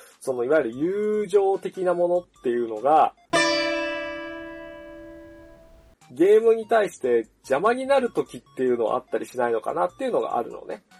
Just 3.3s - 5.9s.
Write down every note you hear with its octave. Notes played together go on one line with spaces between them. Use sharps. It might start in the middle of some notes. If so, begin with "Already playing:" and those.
E4 D5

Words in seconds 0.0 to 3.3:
そのいわゆる友情的なものっていうのが、